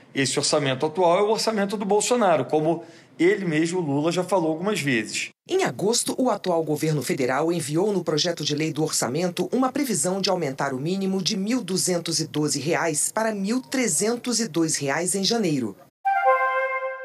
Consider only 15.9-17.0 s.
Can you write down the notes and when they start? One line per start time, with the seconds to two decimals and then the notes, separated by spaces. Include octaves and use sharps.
16.05 G5
16.15 F5
16.25 C5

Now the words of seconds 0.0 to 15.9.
Esse orçamento atual é o orçamento do Bolsonaro, como ele mesmo, Lula, já falou algumas vezes. Em agosto, o atual governo federal enviou no projeto de lei do orçamento uma previsão de aumentar o mínimo de R$ 1.212 para R$ 1.302 em janeiro.